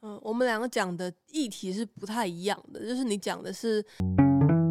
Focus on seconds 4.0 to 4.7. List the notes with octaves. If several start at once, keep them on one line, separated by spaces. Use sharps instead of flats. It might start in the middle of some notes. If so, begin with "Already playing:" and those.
Already playing: F#2
C#3 C#4
D3
E3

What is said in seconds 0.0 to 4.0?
嗯，我们两个讲的议题是不太一样的，就是你讲的是